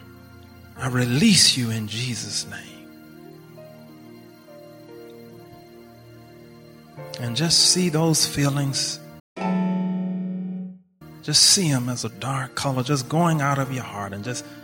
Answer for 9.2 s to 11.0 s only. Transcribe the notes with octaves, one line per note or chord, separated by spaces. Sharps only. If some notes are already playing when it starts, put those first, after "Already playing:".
E2 A2 F#3 E4 A5